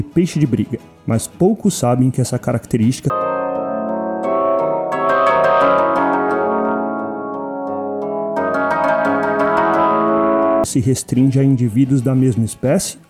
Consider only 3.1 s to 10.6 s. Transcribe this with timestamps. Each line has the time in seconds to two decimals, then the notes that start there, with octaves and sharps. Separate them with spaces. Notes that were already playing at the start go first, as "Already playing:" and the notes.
Already playing: F#2 A4 C5 D#5
3.21 D#3 F#3
3.55 A2
3.89 F#3
4.23 C3 C#5 E5
4.59 D#3 F#3
4.92 C3 C#5 E5
5.09 C5 D#5
5.26 D#3 F#3 C#5 E5
5.44 C5 D#5
5.60 F#2 C#4 E4
5.78 D#4
5.96 C#3 F#3 C#4
6.13 D#4
6.29 A2 C#4
6.65 E3
6.99 G#2
7.34 F#3
7.67 G#2
8.02 E3
8.36 F#2 D#4
8.54 C#4
8.71 E3 D#4
8.84 C#4 D#4
9.05 G#2 C#4
9.23 D#4
9.39 E3 C#4 E4
9.57 D#4 F#4
9.73 A2 E4 G#4
10.08 F#3
10.42 A2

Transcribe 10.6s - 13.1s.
se restringe a indivíduos da mesma espécie